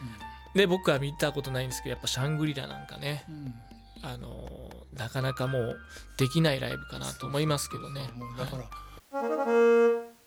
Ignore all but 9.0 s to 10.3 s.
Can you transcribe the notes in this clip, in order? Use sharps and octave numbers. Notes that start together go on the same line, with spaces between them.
C#4
A#3
D#4
C#4
A#3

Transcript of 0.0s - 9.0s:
で僕は見たことないんですけどやっぱシャングリラなんかね。うん。あのーなかなかもうできないライブかなと思いますけどね。だから、